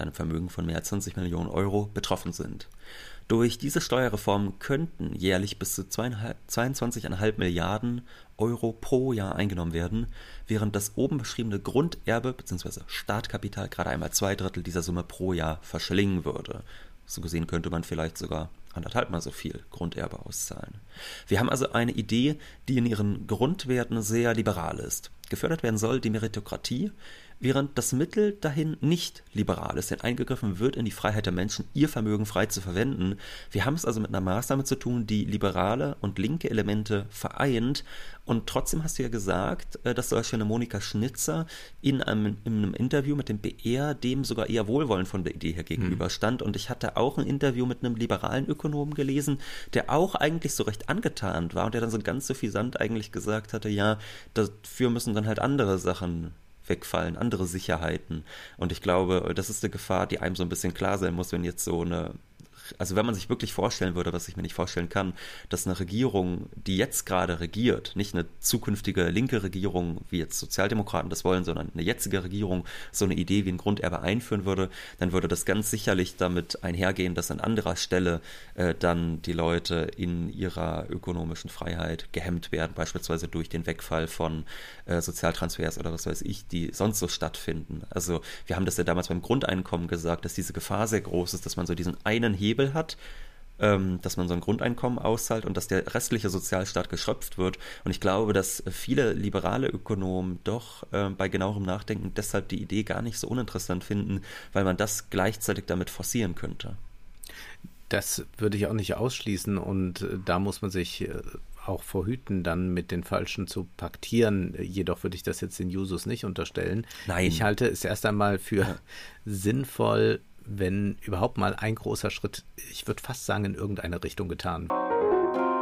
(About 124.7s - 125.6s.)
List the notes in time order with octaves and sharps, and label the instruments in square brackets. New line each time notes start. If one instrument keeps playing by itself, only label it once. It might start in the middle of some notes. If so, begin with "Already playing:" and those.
Already playing: [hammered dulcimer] F#3 C4 D#4
[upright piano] A#4
G#4
F#4
F#4
[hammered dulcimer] C4 F4 A#4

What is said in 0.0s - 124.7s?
einem Vermögen von mehr als 20 Millionen Euro betroffen sind. Durch diese Steuerreform könnten jährlich bis zu 22,5 Milliarden Euro pro Jahr eingenommen werden, während das oben beschriebene Grunderbe bzw. Startkapital gerade einmal zwei Drittel dieser Summe pro Jahr verschlingen würde. So gesehen könnte man vielleicht sogar anderthalb mal so viel Grunderbe auszahlen. Wir haben also eine Idee, die in ihren Grundwerten sehr liberal ist. Gefördert werden soll die Meritokratie, während das Mittel dahin nicht liberal ist, denn eingegriffen wird in die Freiheit der Menschen, ihr Vermögen frei zu verwenden. Wir haben es also mit einer Maßnahme zu tun, die liberale und linke Elemente vereint. Und trotzdem hast du ja gesagt, äh, dass zum Beispiel eine Monika Schnitzer in einem, in einem Interview mit dem BR dem sogar eher wohlwollend von der Idee her gegenüberstand. Und ich hatte auch ein Interview mit einem liberalen Ökonomen gelesen, der auch eigentlich so recht angetan war und der dann so ganz suffisant eigentlich gesagt hatte, ja, dafür müssen dann halt andere Sachen wegfallen, andere Sicherheiten. Und ich glaube, das ist eine Gefahr, die einem so ein bisschen klar sein muss, wenn jetzt so eine also wenn man sich wirklich vorstellen würde, was ich mir nicht vorstellen kann, dass eine Regierung, die jetzt gerade regiert, nicht eine zukünftige linke Regierung, wie jetzt Sozialdemokraten das wollen, sondern eine jetzige Regierung so eine Idee wie ein Grunderbe einführen würde, dann würde das ganz sicherlich damit einhergehen, dass an anderer Stelle äh, dann die Leute in ihrer ökonomischen Freiheit gehemmt werden, beispielsweise durch den Wegfall von äh, Sozialtransfers oder was weiß ich, die sonst so stattfinden. Also wir haben das ja damals beim Grundeinkommen gesagt, dass diese Gefahr sehr groß ist, dass man so diesen einen Hebel hat, ähm, dass man so ein Grundeinkommen auszahlt und dass der restliche Sozialstaat geschröpft wird. Und ich glaube, dass viele liberale Ökonomen doch äh, bei genauerem Nachdenken deshalb die Idee gar nicht so uninteressant finden, weil man das gleichzeitig damit forcieren könnte. Das würde ich auch nicht ausschließen und äh, da muss man sich äh, auch verhüten, dann mit den Falschen zu paktieren. Jedoch würde ich das jetzt den Jusos nicht unterstellen. Nein. Ich halte es erst einmal für ja. sinnvoll, wenn überhaupt mal ein großer Schritt, ich würde fast sagen, in irgendeine Richtung getan